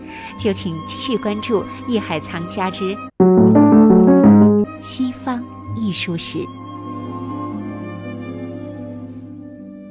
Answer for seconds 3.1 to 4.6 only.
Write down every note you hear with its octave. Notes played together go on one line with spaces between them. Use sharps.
F#3
A2
D4
A3
F#3
C#4
G#2
G#3